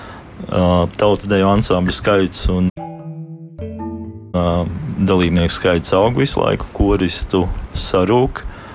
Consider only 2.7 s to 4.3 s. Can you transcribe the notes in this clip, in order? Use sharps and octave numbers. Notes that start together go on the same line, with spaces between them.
E3 D5 G5 G#5
D#3
F2 A3 A4 D5
A#3 E4 A5
G#2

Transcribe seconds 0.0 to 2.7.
Uh, tautu deju ansambļu skaits un